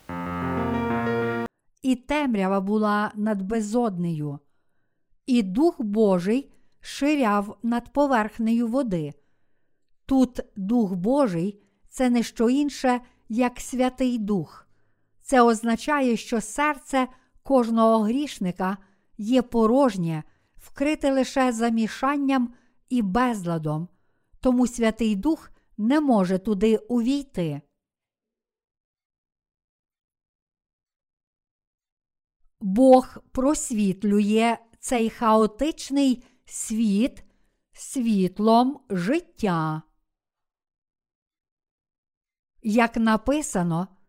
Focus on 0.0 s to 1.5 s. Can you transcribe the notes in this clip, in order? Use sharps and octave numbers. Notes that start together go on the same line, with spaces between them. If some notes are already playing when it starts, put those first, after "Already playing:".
F2
F2
C3
A#3
A#4
A#2
A#4
A#3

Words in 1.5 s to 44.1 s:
і темрява була над безоднею, і Дух Божий ширяв над поверхнею води. Тут Дух Божий це не що інше, як Святий Дух. Це означає, що серце кожного грішника є порожнє, вкрите лише замішанням і безладом, тому Святий Дух не може туди увійти. Бог просвітлює цей хаотичний світ світлом життя. Як написано,